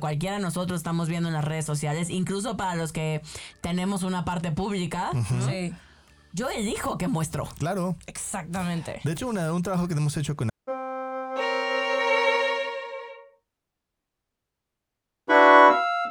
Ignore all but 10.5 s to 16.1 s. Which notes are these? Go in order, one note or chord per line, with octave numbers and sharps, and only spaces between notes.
C4
A#4 C#5
D4 E4 F#4 B4 B5 C#6
F5 E6